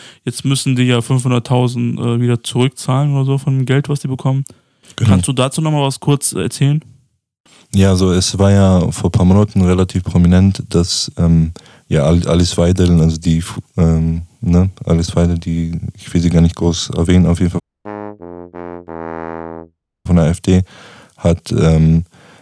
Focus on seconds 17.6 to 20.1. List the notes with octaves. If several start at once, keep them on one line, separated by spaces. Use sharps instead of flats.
G#2
F2
F2
E2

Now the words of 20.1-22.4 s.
von der AfD, hat ähm,